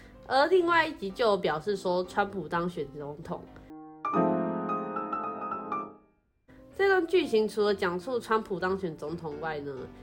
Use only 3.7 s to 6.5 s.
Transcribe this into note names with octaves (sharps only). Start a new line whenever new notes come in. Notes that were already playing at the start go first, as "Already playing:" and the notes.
Already playing: D#3
D6
G#2 F3 A3 C4 D#6
D#6
E6
E6
D#6
D#6
E6
D6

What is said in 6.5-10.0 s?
这段剧情除了讲述川普当选总统外呢，